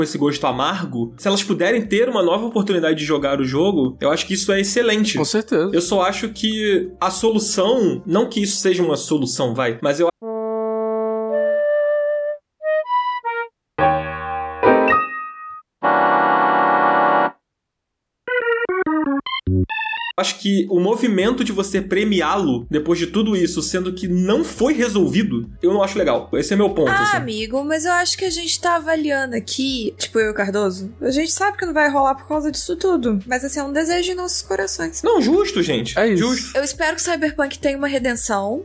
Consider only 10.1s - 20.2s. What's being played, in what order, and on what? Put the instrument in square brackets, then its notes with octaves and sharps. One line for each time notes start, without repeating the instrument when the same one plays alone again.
[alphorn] A3
[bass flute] D5
[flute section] D#5
B5
A#4
[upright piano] D#2 C#5 G5
A3 C4 D#4 G4 A#4 B4
D#6 A#6 E7
[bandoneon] E3 G3 A#3 C#4 D4 F#4
[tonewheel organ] B4
A#4
F#4
D#4
C#4
C6
F#2
A5
A#5